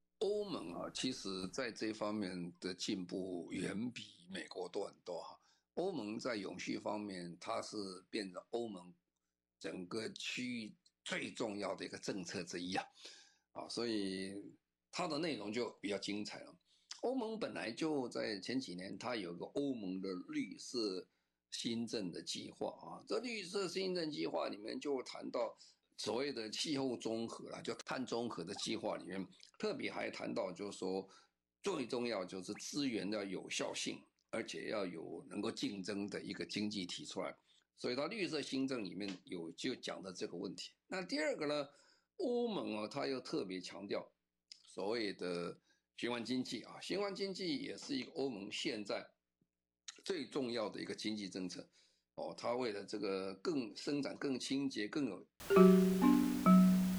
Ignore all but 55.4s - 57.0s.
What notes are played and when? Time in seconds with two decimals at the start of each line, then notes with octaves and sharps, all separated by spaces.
55.50 G4
55.56 F#3 F#4
56.02 B3 D4
56.46 F#3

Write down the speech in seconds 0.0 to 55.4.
欧盟啊，其实在这方面的进步远比美国多很多哈。欧盟在永续方面，它是变成欧盟整个区域最重要的一个政策之一啊，啊，所以它的内容就比较精彩了。欧盟本来就在前几年，它有个欧盟的绿色新政的计划啊，这绿色新政计划里面就谈到所谓的气候综合啦，就碳综合的计划里面，特别还谈到就是说最重要就是资源的有效性。而且要有能够竞争的一个经济体出来，所以它绿色新政里面有就讲的这个问题。那第二个呢，欧盟啊，它又特别强调所谓的循环经济啊，循环经济也是一个欧盟现在最重要的一个经济政策哦。它为了这个更生产更清洁、更有